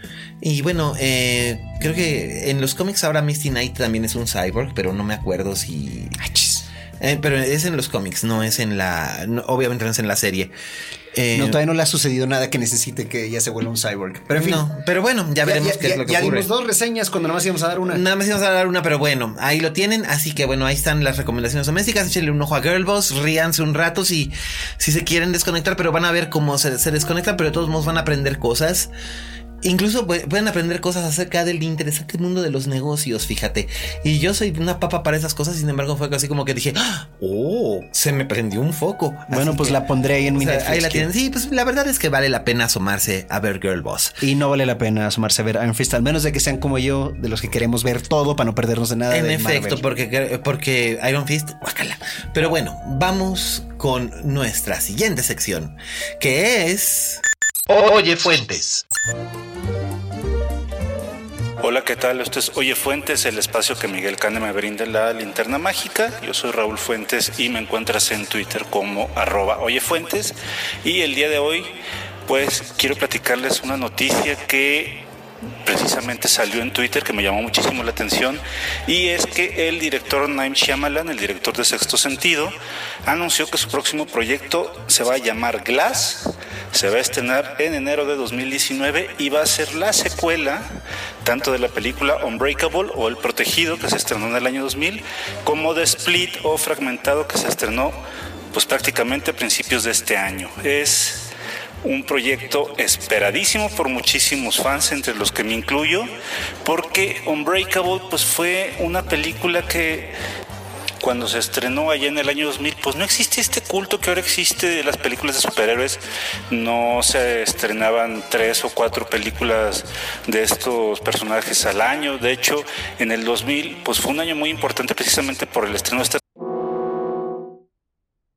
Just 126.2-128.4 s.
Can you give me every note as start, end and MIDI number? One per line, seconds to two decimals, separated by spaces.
126.39 127.60 52
126.39 127.60 53
126.39 127.60 58
126.39 127.60 59
126.39 127.60 66